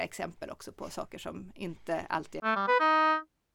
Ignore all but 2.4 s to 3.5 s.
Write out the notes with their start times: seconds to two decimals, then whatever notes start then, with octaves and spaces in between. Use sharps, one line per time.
2.44 A3
2.56 G3
2.68 B4
2.80 D#4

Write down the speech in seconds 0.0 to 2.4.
exempel också på saker som inte alltid